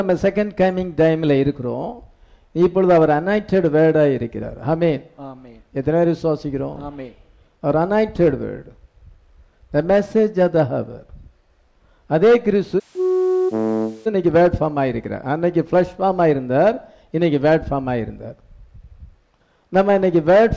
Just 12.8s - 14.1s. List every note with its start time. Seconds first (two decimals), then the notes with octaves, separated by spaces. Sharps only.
12.97 F#4
13.52 A2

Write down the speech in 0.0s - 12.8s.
நம்ம செகண்ட் கமிங் டைம்ல இருக்கிறோம். இப்பொழுது அவர் அனாயிட்டட் வேர்டா இருக்கிறார். ஆமென் எத்தனை பேர் விசுவாசிக்கிறோம்? அவர் anointed word the message of the hour அதே கிறிஸ்து